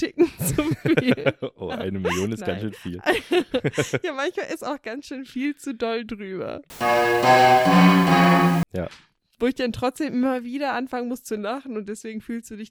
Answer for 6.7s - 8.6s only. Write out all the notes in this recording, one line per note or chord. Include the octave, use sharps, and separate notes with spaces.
A#2
B2
F2
E2